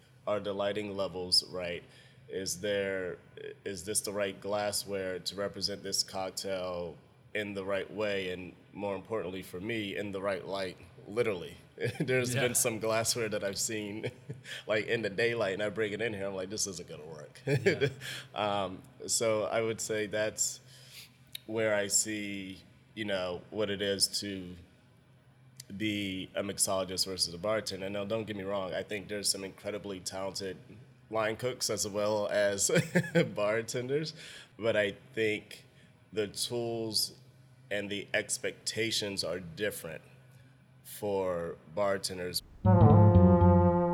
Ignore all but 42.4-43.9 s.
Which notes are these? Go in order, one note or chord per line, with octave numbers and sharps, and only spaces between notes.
G#2 F#3
F3
A2 D3
G#2 F3
F#2
F#2